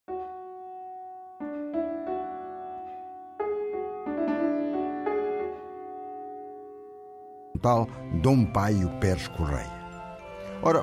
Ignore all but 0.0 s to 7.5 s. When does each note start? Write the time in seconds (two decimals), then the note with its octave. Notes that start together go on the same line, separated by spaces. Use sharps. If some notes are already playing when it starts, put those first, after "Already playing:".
0.08 F#4
1.40 D4
1.74 E4
2.07 F#4
3.40 G#4
3.73 F#4
4.06 D4
4.17 E4
4.28 D4
4.40 E4
4.73 F#4
5.06 G#4
5.39 F#4